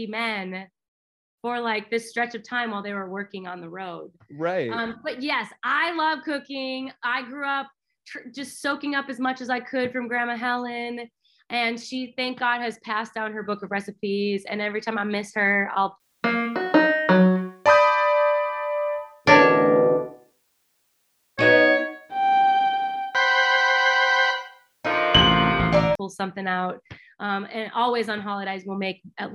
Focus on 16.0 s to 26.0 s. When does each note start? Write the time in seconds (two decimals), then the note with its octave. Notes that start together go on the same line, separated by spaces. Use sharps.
16.24 A#3
16.56 F#4
16.74 D#4
17.09 F#3
17.66 D5 A5 B5 D#6 G6
19.27 A1 D2 B2 D4 A#4 C#5 A5
21.39 B3 D#4 F#4 C#5
22.13 G5
23.15 C5 F#5 G5 B5
24.85 D3 D#3 F3 D#4
25.14 A1 C3 F#7
25.59 A1
25.72 D3 D5 A#5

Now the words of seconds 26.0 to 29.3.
pull something out. Um, and always on holidays, we'll make at